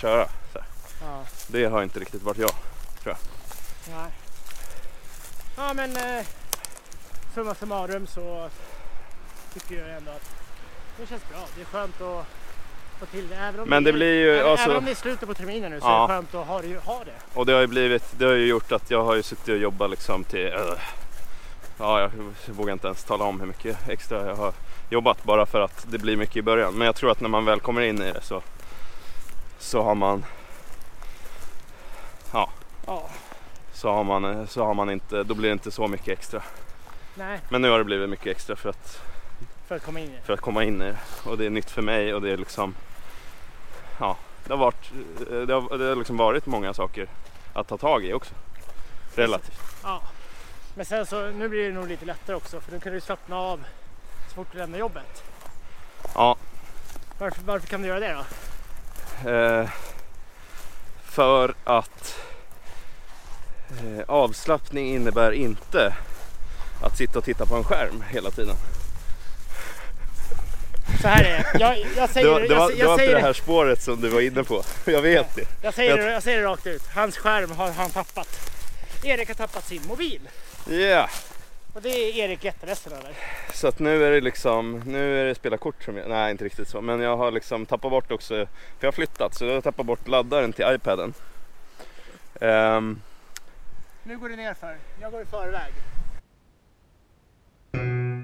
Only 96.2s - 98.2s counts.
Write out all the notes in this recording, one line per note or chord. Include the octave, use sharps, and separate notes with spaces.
B2